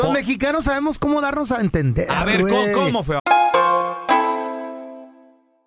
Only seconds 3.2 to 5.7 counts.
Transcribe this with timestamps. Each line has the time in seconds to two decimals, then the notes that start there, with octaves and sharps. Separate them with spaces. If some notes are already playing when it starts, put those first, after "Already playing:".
3.26 F4 G#5
3.54 F3 C5 C#6
4.09 C4 E4 A4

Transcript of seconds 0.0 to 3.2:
Los mexicanos sabemos cómo darnos a entender. A ver. ¿cómo- cómo, feo?